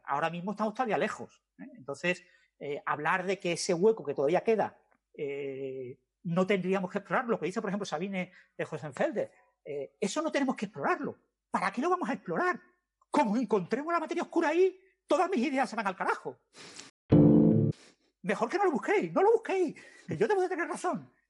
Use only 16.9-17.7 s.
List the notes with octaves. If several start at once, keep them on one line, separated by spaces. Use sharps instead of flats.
A2 D3 E3 F3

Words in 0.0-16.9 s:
Ahora mismo estamos todavía lejos. Entonces, eh, hablar de que ese hueco que todavía queda eh, no tendríamos que explorarlo, lo que dice, por ejemplo, Sabine de Josenfelder. Eh, eso no tenemos que explorarlo. ¿Para qué lo vamos a explorar? Como encontremos la materia oscura ahí, todas mis ideas se van al carajo.